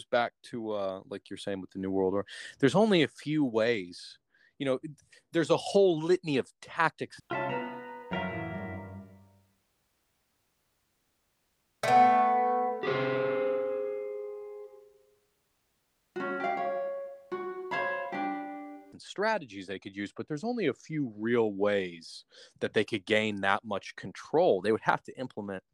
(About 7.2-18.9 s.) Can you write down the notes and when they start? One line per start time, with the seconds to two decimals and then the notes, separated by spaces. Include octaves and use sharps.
7.31 C2 C#4 F4 E5 A5
7.49 B3 B4 A#5
8.11 F#2 F3 F#3 F4 A#4 E5
8.30 A2 E3
8.54 G2 G3
11.83 A3 B3
12.83 G4 G#4 C5
16.16 C#4 F#4
16.40 G4 F5
16.57 C#5
17.32 F#4
17.71 C5 C#5 F5 B5
18.12 D4 G4